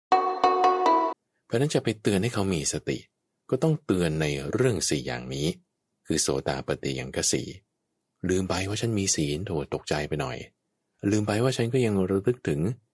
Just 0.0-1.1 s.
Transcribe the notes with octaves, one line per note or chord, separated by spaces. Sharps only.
F#4
F#4
F#4
E4